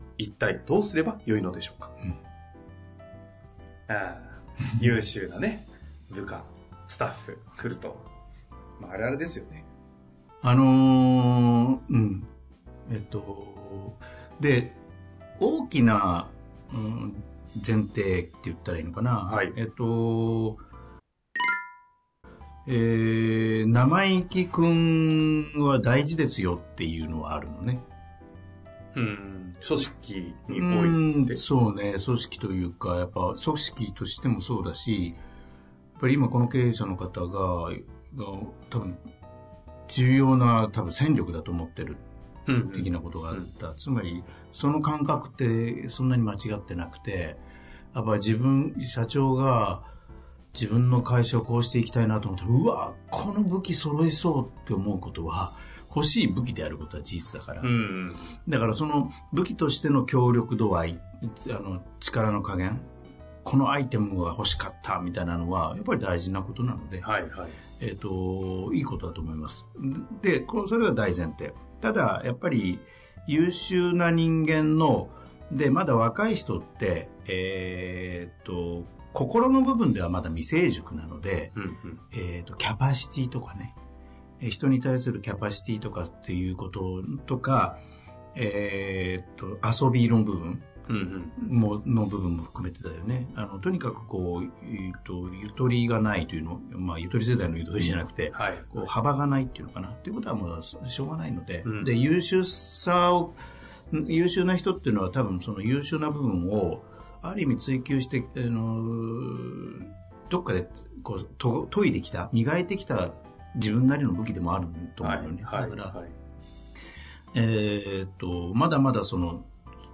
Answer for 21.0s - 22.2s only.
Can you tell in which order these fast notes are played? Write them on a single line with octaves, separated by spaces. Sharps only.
A#6 B5 C7 F6 A6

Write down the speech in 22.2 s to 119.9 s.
えー、生意気くんは大事ですよっていうのはあるのね。うん、組織にうおいてん、。そうね、組織というか、やっぱ組織としてもそうだし、やっぱり今この経営者の方が、が多分、重要な多分戦力だと思ってるうん的なことがあった。つまり、その感覚ってそんなに間違ってなくて、やっぱ自分、社長が自分の会社をこうしていきたいなと思ったら、うわ、この武器揃いそうって思うことは、欲しい武器であることは事実だから。うん。だからその武器としての協力度合い、あの力の加減、このアイテムが欲しかったみたいなのは、やっぱり大事なことなので、はいはい。えっ、と、いいことだと思います。で、それが大前提。ただ、やっぱり優秀な人間の、で、まだ若い人って、えっ、と、心の部分ではまだ未成熟なので、うんうん。えっ、と、キャパシティとかね、えー人に対するキャパシティとかっていうこととか、えっ、と、遊びの部分うんうん。も、の部分も含めてだよね。あの、とにかくこう、えっ、と、ゆとりがないというの、まあ、ゆとり世代のゆとりじゃなくて、はい。こう幅がないっていうのかな。っていうことはもうしょうがないので、うんで、優秀さを、優秀な人っていうのは多分その優秀な部分を、ある意味追求して、あの、どっかでこうと研いできた、磨いてきた自分なりの武器でもあると思うはいのね。はい。だから、はいえーっと、まだまだその、